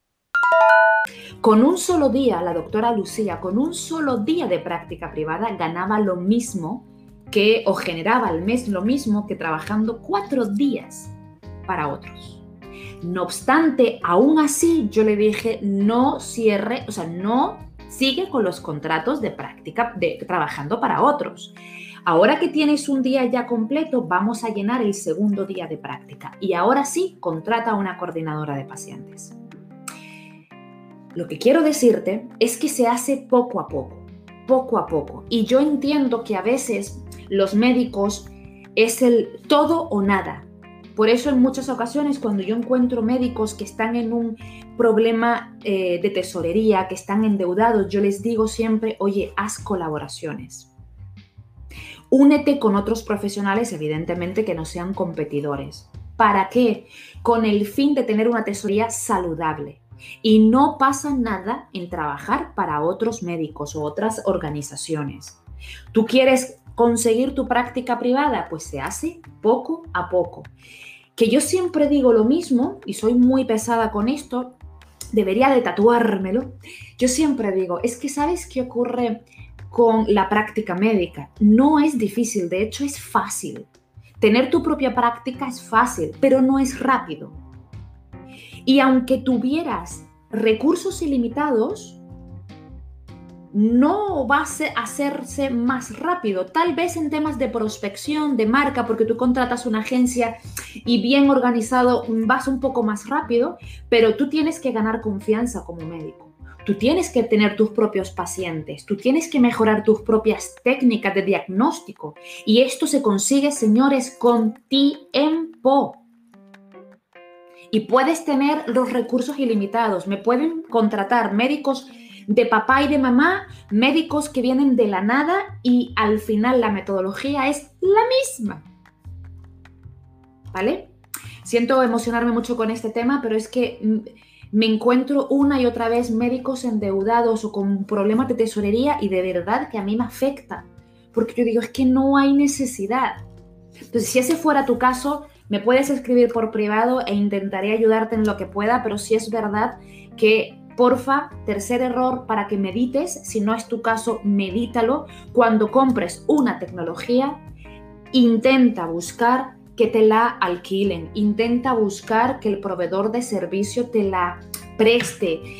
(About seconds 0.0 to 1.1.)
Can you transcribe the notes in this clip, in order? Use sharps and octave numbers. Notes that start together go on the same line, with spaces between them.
F6
B5
E5
A5
F#6